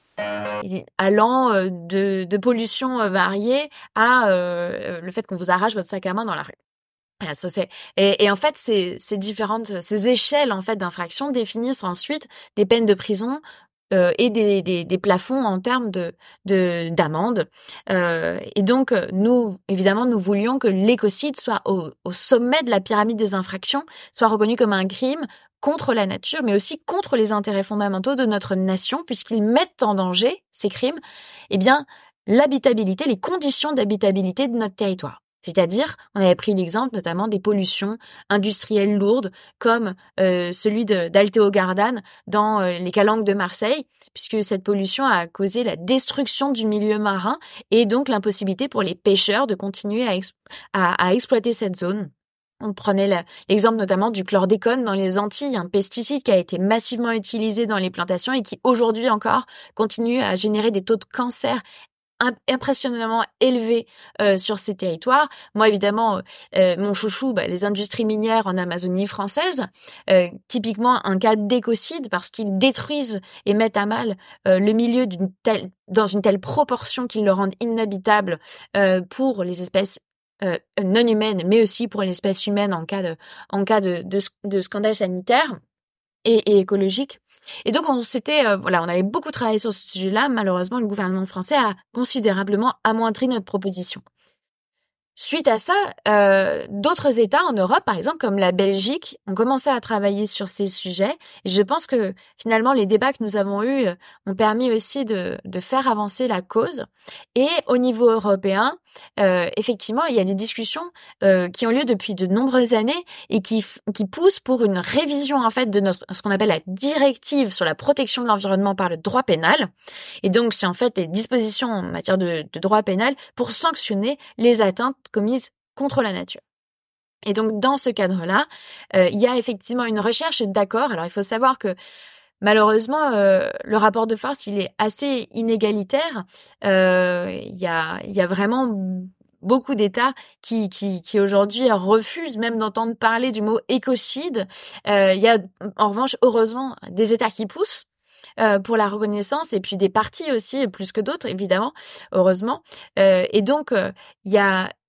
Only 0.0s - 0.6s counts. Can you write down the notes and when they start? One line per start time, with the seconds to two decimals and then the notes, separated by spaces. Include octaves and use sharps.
0.19 G#2 G#3 D#5
0.45 C5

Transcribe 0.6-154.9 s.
allant euh, de, de pollution variée à le fait qu'on vous arrache votre sac à main dans la rue. Et, et, en fait, ces, différentes, ces échelles en fait d'infraction définissent ensuite des peines de prison euh, et des, plafonds en termes de d'amende. Euh, et donc, nous, évidemment, nous voulions que l'écocide soit au, au, sommet de la pyramide des infractions, soit reconnu comme un crime contre la nature, mais aussi contre les intérêts fondamentaux de notre nation, puisqu'ils mettent en danger ces crimes, eh bien, l'habitabilité, les conditions d'habitabilité de notre territoire. C'est-à-dire, on avait pris l'exemple notamment des pollutions industrielles lourdes, comme euh, celui d'Alteo Gardan dans euh, les calanques de Marseille, puisque cette pollution a causé la destruction du milieu marin et donc l'impossibilité pour les pêcheurs de continuer à, exploiter cette zone. On prenait l'exemple notamment du chlordécone dans les Antilles, un pesticide qui a été massivement utilisé dans les plantations et qui aujourd'hui encore continue à générer des taux de cancer impressionnamment élevé euh, sur ces territoires. Moi, évidemment, euh, euh, mon chouchou, bah, les industries minières en Amazonie française, typiquement un cas d'écocide parce qu'ils détruisent et mettent à mal le milieu dans une telle proportion qu'ils le rendent inhabitable pour les espèces non humaines, mais aussi pour l'espèce humaine en cas de, scandale sanitaire et écologique. Et donc on s'était euh, voilà, on avait beaucoup travaillé sur ce sujet-là. Malheureusement, le gouvernement français a considérablement amoindri notre proposition. Suite à ça, euh, d'autres États en Europe, par exemple comme la Belgique, ont commencé à travailler sur ces sujets. Et je pense que finalement, les débats que nous avons eus euh, ont permis aussi de, de faire avancer la cause. Et au niveau européen, euh, effectivement, il y a des discussions euh, qui ont lieu depuis de nombreuses années et qui, qui poussent pour une révision en fait de notre ce qu'on appelle la directive sur la protection de l'environnement par le droit pénal. Et donc, c'est en fait des dispositions en matière de, de droit pénal pour sanctionner les atteintes commises contre la nature. Et donc dans ce cadre-là, euh, il y a effectivement une recherche d'accord. Alors il faut savoir que malheureusement euh, le rapport de force il est assez inégalitaire. Euh, il y a il y a vraiment beaucoup d'États qui, qui, qui aujourd'hui refusent même d'entendre parler du mot écocide. il y a en revanche heureusement des États qui poussent. pour la reconnaissance et puis des partis aussi plus que d'autres évidemment heureusement et donc il y a